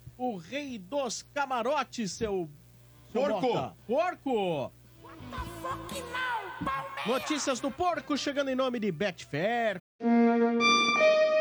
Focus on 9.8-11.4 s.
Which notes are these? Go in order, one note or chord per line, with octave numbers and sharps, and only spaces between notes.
A#3
D6
D#5